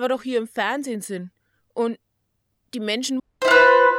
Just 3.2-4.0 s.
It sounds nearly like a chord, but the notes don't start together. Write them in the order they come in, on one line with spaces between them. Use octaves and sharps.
C5 E4 F4 B4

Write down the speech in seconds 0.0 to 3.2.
wir doch hier im Fernsehen sind. Und die Menschen